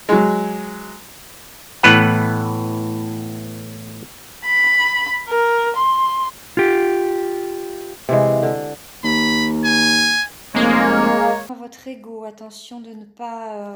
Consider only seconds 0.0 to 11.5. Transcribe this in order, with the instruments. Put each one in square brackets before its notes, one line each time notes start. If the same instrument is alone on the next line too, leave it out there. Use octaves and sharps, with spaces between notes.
[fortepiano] F#3 G#3
[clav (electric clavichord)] A2 E3 B3 B4 F#5
[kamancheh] B5
A#4
C6
[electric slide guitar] F4 G4
[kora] C3 E3 G#3
D3
[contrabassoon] D#2 [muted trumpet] B5
[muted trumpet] G#5
[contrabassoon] F1 [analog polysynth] G#3 A#3 [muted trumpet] C#5